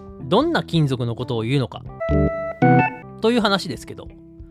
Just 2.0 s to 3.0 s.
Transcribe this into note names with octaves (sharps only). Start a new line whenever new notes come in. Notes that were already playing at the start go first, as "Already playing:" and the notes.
Already playing: E5
D2 D3 G3
C3 E3 B3 F#5
A5